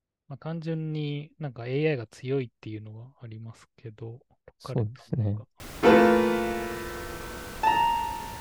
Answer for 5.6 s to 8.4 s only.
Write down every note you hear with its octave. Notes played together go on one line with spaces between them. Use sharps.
E3 A3 A#3 F4 B4 A5
A5 A#5